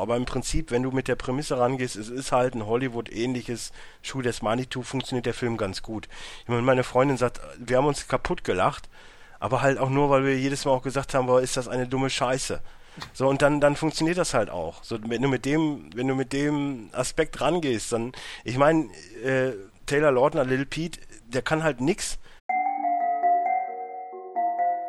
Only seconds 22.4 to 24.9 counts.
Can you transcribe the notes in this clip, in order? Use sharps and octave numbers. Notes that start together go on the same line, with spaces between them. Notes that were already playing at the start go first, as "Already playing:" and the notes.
F#5
D4
G5
D4
F5
A4 F5
F#4 F5
C#5 F#5
A#4
C#5
F#4
E4 F5
C5 F5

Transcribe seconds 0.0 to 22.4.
Aber im Prinzip, wenn du mit der Prämisse rangehst, es ist halt ein Hollywood-ähnliches Schuh des Manitou, funktioniert der Film ganz gut. Ich meine, meine Freundin sagt, wir haben uns kaputt gelacht aber halt auch nur, weil wir jedes Mal auch gesagt haben, boah, ist das eine dumme Scheiße. So, und dann, dann funktioniert das halt auch. So, wenn du mit dem, wenn du mit dem Aspekt rangehst, dann, ich meine, äh, Taylor Lautner, Lil Pete, der kann halt nix,